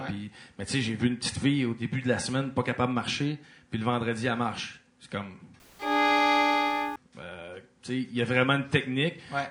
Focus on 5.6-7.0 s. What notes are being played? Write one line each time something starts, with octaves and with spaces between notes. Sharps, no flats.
D4 G#4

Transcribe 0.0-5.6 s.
puis, mais tu sais, j'ai vu une petite fille au début de la semaine pas capable de marcher, puis le vendredi, elle marche. Comme...